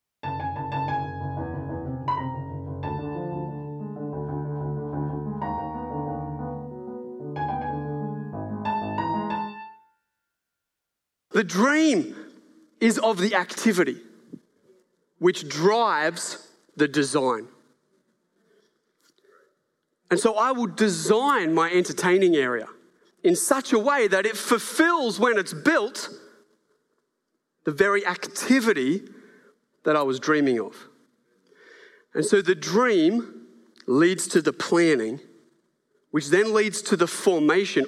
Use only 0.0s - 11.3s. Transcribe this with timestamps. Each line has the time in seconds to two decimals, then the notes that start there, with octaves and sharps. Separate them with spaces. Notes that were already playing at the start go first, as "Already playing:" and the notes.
0.23 F#1 A5
0.40 F#1 G#5
0.55 F#1 A5
0.72 F#1 A5
0.88 F#1 G#5
1.04 F#1
1.20 F#1
1.37 E2
1.53 F#1
1.69 E2
1.85 C3
2.01 F#1
2.08 B5
2.17 C3 A#5
2.34 F#1
2.50 F#1
2.67 F#1
2.83 D2 A5
2.98 D3
3.15 F3
3.31 D2
3.48 D3
3.63 D3
3.79 G#3
3.96 D3
4.12 D2
4.28 D2
4.44 D3
4.60 D2
4.77 D3
4.93 D2
5.09 D2
5.25 G#3
5.41 D#2 A#5
5.57 D#2
5.74 B3
5.90 D3
6.06 D#2
6.23 D3
6.39 B3
6.55 B3
6.71 F#3
6.87 B3
7.04 F#3
7.19 D3
7.36 D#2 G#5
7.48 B3 G5
7.61 G#5
7.68 D3
7.85 D3
8.00 G#3
8.17 G#3
8.33 G#1
8.49 G#3
8.65 G#3 A5
8.81 G#1
8.98 E3 A#5
9.14 G#3
9.30 A5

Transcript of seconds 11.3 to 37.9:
The dream is of the activity which drives the design. And so I will design my entertaining area in such a way that it fulfills when it's built the very activity that I was dreaming of. And so the dream leads to the planning, which then leads to the formation.